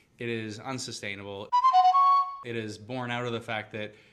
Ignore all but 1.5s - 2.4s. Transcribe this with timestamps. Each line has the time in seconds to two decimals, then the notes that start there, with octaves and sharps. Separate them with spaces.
1.53 B5
1.63 C6
1.73 F#5
1.83 F#5
1.93 C#6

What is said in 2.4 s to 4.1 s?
It is born out of the fact that